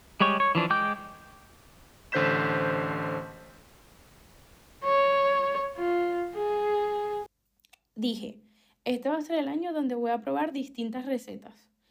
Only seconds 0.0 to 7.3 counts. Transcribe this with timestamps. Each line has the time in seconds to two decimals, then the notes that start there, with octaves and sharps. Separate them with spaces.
0.20 G3 G#3 G4 C#5
0.40 C#5
0.55 E3 F3 D4
0.70 G#3 G5 D6 G6
2.12 A1 D3 C5 G6 B6 E7
4.84 C#5
5.78 F4
6.36 G#4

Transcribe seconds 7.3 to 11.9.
dije, este va a ser el año donde voy a probar distintas recetas.